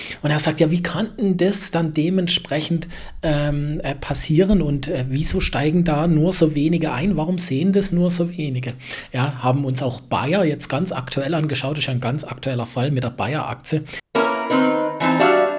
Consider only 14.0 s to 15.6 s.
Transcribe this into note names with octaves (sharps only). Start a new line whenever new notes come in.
A#3 C#4 E4 A#4 B4
D#3 C4 D#4 B4
E3 G#3 C4 D#4 A5
G3 D4 F#4 E5 F5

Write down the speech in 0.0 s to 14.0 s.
Und er sagt, ja, wie kann denn das dann dementsprechend ähm, äh, passieren und äh, wieso steigen da nur so wenige ein? Warum sehen sehen das nur so wenige. Ja, haben uns auch Bayer jetzt ganz aktuell angeschaut, ist ein ganz aktueller Fall mit der Bayer-Aktie.